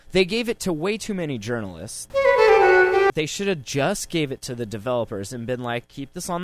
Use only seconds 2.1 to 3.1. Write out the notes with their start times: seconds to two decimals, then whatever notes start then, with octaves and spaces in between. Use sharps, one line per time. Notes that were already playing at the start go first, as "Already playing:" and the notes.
2.14 C#5
2.25 B4
2.37 A4
2.49 G4
2.61 F#4
2.92 G4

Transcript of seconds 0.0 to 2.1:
They gave it to way too many journalists.